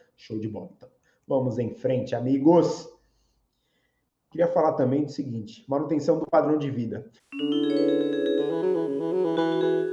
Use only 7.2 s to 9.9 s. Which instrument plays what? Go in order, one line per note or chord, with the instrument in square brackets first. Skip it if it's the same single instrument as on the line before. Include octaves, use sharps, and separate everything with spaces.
[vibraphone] C#4
[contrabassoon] D3 [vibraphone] D4
[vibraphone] E4
G#4
C#5
B4
G#4
G#4
G#4
G#4
[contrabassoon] D3 [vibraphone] G#4
[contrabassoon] E3
F#3
E3
C#3
E3
F#3
E3
[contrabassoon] E3 [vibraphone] F#4
[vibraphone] F#4
[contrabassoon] E3 [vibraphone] G#4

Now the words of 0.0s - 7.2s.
Show de bola. Então, vamos em frente, amigos. Queria falar também do seguinte: manutenção do padrão de vida.